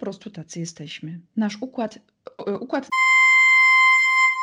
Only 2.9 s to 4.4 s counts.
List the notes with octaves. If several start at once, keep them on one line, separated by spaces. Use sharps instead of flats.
C6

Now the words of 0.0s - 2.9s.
prostu tacy jesteśmy. Nasz układ, układ